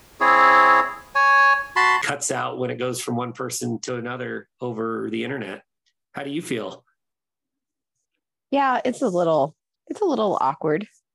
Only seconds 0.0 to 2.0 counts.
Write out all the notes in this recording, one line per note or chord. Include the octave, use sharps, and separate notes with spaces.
C4 E4 G#4 C#5
C#5 G#5
F#4 A5 B5 C6